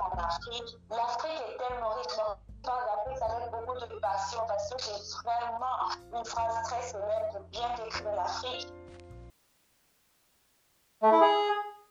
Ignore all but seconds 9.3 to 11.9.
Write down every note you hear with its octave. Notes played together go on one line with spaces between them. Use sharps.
A3
E4
G#4